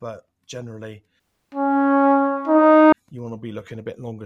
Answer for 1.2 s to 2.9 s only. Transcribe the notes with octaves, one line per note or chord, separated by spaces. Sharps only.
C#4
D#4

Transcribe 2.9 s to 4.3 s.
you want to be looking a bit longer